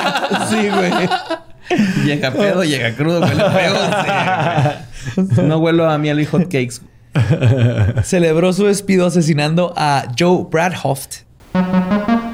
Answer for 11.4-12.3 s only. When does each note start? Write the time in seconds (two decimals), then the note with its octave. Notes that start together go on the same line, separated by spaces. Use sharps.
11.55 F#3
11.73 F#3
11.91 G#3
12.08 A#3